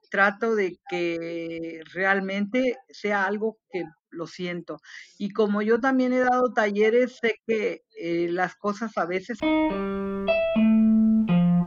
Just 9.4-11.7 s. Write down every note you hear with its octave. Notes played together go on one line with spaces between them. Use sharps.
D#4
G3
E5
A3
F3